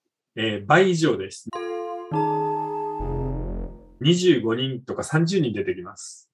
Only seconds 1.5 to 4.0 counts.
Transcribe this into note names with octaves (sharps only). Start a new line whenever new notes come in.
F4 A4 F5 C6
D#3 D#4 G#4 A5 A#5
F1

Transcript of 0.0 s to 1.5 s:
えー倍以上です。